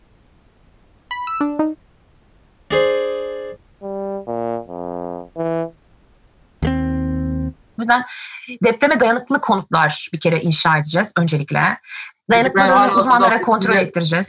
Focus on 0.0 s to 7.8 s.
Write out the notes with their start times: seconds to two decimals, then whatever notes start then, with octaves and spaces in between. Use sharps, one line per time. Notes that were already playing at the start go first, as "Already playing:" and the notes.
1.11 B5
1.27 E6
1.41 D4
1.59 D#4
2.71 D4 G#4 C5
3.83 G3
4.27 A#2
4.68 F2
5.37 E3
6.63 D#2 A3 C4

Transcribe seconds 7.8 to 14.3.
Bizden depreme dayanıklı konutlar bir kere inşa edeceğiz öncelikle. Dayanıklılığını uzmanlara kontrol içinde, ettireceğiz.